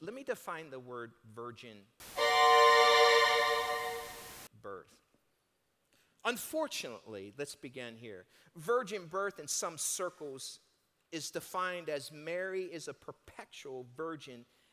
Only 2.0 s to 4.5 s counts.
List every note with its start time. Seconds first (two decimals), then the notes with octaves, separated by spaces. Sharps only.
2.18 A#4 D5 F#5 C6 A#6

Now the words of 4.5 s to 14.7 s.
birth. Unfortunately, let's begin here. Virgin birth in some circles is defined as Mary is a perpetual virgin